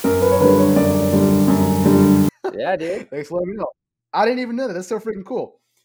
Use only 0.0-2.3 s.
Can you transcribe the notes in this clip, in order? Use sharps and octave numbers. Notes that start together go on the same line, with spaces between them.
F#2 A#4
B4
C#5
D3 G3 B4
C#5
F#2 D5
D3 G3
F#2
D3 G3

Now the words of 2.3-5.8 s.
Yeah, dude. Thanks for letting me know. I didn't even know that. That's so freaking cool.